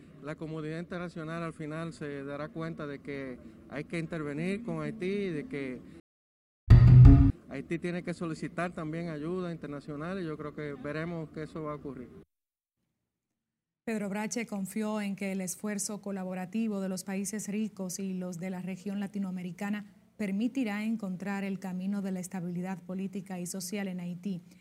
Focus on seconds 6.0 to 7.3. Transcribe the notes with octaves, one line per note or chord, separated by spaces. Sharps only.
A#2
B2
C#3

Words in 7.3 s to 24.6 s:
Haití tiene que solicitar también ayuda internacional y yo creo que veremos que eso va a ocurrir. Pedro Brache confió en que el esfuerzo colaborativo de los países ricos y los de la región latinoamericana permitirá encontrar el camino de la estabilidad política y social en Haití